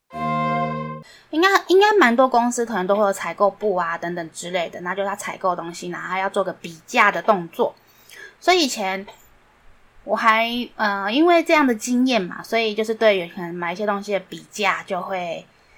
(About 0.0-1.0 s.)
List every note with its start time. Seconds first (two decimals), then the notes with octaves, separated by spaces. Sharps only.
0.13 D#2 C5 F5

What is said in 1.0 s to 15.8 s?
应该应该蛮多公司可能都会有采购部啊等等之类的，那就是他采购东西，然后要做个比价的动作，所以以前。我还呃，因为这样的经验嘛，所以就是对于可能买一些东西的比价，就会